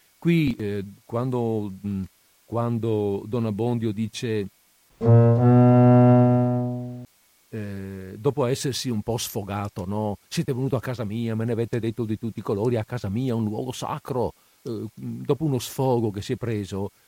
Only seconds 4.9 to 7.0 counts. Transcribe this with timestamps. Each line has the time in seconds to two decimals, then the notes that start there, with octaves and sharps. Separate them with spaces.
5.02 A#2
5.42 B2